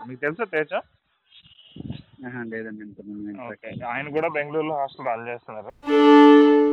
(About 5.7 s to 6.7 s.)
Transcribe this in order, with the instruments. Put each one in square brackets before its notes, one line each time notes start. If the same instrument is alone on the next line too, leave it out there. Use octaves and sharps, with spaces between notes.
[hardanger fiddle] D4 A4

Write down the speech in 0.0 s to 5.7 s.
మీకు తెలుసా తేజ? లేదండి ఓకే. ఆయన కూడా బెంగళూరులో హాస్టల్ రన్ చేస్తున్నారు.